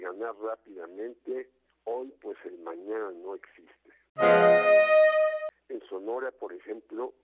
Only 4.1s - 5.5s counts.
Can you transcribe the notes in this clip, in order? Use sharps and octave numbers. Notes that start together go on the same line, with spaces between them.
C#3 F3 G#3 B3 D#5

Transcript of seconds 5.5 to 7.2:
En Sonora, por ejemplo,